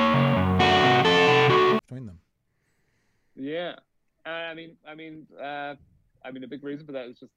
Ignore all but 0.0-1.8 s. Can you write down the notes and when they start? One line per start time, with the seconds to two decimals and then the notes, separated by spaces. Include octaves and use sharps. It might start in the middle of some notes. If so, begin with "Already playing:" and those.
Already playing: A#3 C#5
0.14 C#3
0.36 F#2
0.59 A3 F#4
0.82 C3
1.05 F3 A4
1.27 C3
1.50 A3 F#4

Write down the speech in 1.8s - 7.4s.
between them. Yeah, uh, I mean, I mean, uh, I mean, a big reason for that is just